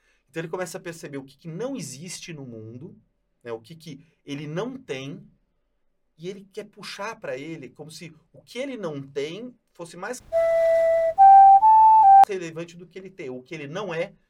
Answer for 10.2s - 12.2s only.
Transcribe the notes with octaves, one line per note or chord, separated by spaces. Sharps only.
E5
G5
A5
G5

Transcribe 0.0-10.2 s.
Então ele começa a perceber o que, que não existe no mundo, né? o que, que ele não tem, e ele quer puxar para ele como se o que ele não tem fosse mais